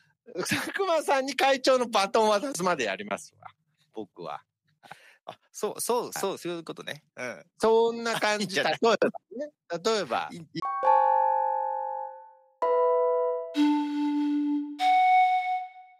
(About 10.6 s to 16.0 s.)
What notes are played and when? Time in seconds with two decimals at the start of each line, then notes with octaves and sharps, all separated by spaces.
10.62 G5 C#6
10.83 C5 G#5 A5
12.62 B4 E5 B5
13.55 D4
14.80 F#5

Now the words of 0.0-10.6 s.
佐久間さんに会長のバトン渡すまでやりますわ。僕は。あ、そう、そう、そう、そういうことね。うん。そんな感じ。例えばね。例えばい。